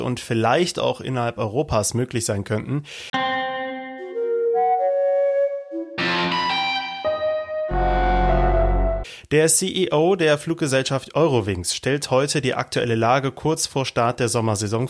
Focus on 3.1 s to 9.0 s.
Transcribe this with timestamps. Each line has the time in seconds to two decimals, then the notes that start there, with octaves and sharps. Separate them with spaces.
3.14 C4
3.99 F#4
4.14 A#4
4.53 F#5
4.78 C#5
5.72 E4
5.99 F2
6.32 B5
6.51 G5
7.05 D#5
7.71 F#1 F3 F#4
8.29 E5